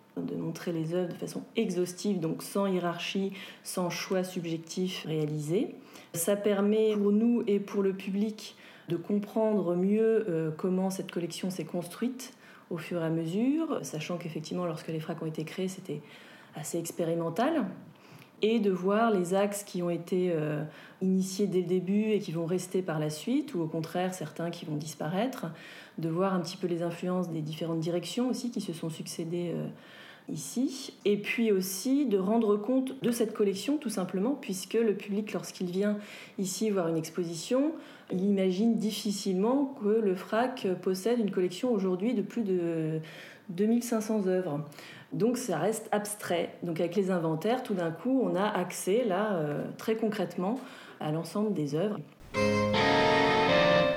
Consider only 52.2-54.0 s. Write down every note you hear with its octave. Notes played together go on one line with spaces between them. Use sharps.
G#2 C#3 C5
C#3 F#3 A#3 D#4 A4
F2 D#3 C5 D5